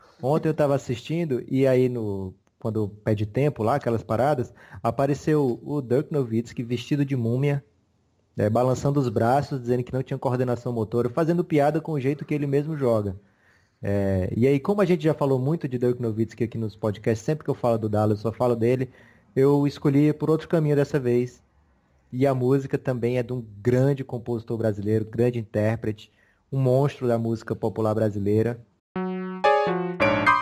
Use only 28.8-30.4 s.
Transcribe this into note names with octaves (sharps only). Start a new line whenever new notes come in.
F#3
G#4 C#5 D5 G#5
F3 F#4
A#1 G#2 D4 C#5 D7
B5 C6 D6 D#6 G6 C7